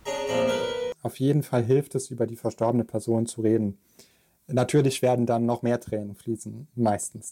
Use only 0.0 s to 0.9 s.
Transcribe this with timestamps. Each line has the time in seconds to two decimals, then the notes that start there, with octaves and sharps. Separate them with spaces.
0.06 C#4 D4 G#4 A#5
0.27 A#1 E2 F3 D4 A#5
0.48 A#4 B4